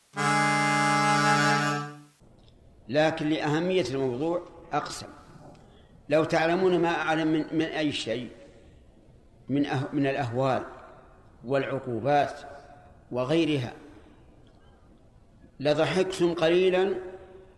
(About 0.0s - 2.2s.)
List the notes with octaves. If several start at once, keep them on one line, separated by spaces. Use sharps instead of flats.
D3 G#3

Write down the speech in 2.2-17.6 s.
لكن لأهمية الموضوع أقسم. لو تعلمون ما أعلم من, من أي شيء من أه من الأهوال والعقوبات وغيرها لضحكتم قليلا